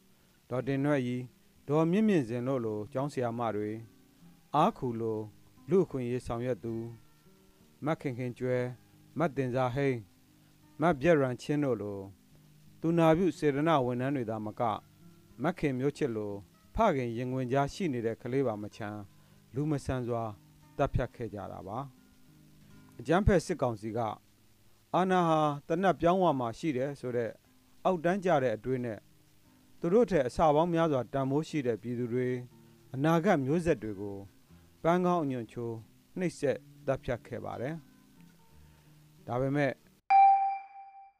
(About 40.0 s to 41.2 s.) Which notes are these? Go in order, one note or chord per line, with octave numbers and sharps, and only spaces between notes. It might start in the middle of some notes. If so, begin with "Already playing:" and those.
G5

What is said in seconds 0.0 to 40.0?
ဒေါ်တင်ရွက်ကြီးဒေါ်မြင့်မြင့်စင်တို့လိုကျောင်းဆရာမတွေအားခူလိုလူအခွင့်ရေးဆောင်ရွက်သူမတ်ခင်ခင်ကျွဲမတ်တင်စာဟိန်းမတ်ပြက်ရန်ချင်းတို့လိုသူနာပြုစေရနာဝန်ထမ်းတွေသာမကမတ်ခင်မျိုးချစ်လိုဖခင်ရင်ဝင်ကြားရှိနေတဲ့ကလေးပါမချမ်းလူမဆန်စွာတပ်ဖြတ်ခဲ့ကြတာပါအကြမ်းဖက်စစ်ကောင်စီကအာနာဟာတနတ်ပြောင်းဝမှာရှိတယ်ဆိုတော့အောက်တန်းကြတဲ့အတွေးနဲ့သူတို့ထက်အစာပေါင်းများစွာတန်မိုးရှိတဲ့ပြည်သူတွေအနာဂတ်မျိုးဆက်တွေကိုပန်းကောင်းအညွန့်ချိုးနှိပ်စက်တပ်ဖြတ်ခဲ့ပါတယ်ဒါပေမဲ့